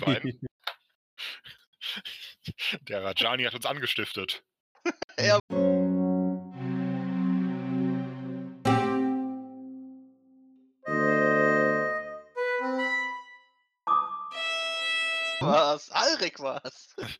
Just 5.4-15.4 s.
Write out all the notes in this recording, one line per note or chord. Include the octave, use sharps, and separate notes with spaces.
F#2 F#3 G3 C#4 C5 C#5
C3 F#3 C4
C4 G4
D2 B3 C5 D#5
B4
C4
B5
A5 D6 D#6
E5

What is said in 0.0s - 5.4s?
Wein. Der Rajani hat uns angestiftet. Er